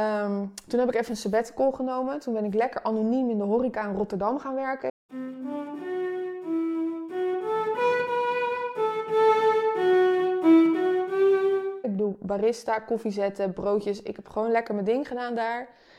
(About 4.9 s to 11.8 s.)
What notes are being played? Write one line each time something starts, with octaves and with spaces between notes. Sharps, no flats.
C4
D4
F#4
E4
F#4
A4
B4
B4
A4
A4
F#4
E4
F#4
G4